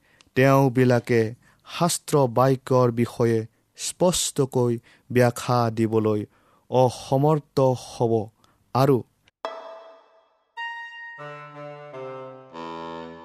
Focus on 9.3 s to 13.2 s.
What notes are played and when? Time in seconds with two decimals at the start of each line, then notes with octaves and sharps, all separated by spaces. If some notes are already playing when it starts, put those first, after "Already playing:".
9.45 E5
10.56 A#5
11.18 D3
11.54 D3
11.92 C3
12.52 E2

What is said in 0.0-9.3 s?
তেওঁবিলাকে শাস্ত্ৰ বাক্যৰ বিষয়ে স্পষ্টকৈ ব্যাখ্যা দিবলৈ অসমৰ্থ হ'ব আৰু